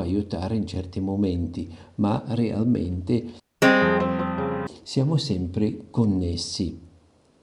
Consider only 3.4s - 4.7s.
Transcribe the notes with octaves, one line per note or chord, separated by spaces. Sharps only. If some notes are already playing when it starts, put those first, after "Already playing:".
G3 G#3 C4
F2
C4
C4
C#3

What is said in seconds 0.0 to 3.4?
aiutare in certi momenti, ma realmente